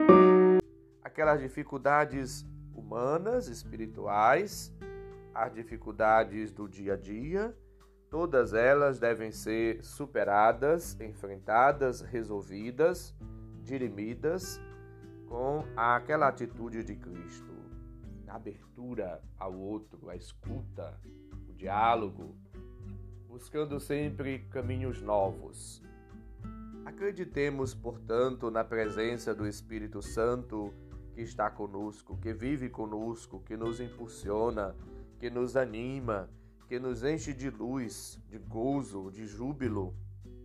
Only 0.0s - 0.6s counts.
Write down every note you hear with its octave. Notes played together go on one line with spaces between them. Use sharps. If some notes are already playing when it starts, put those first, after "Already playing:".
Already playing: D#4
F#3 D6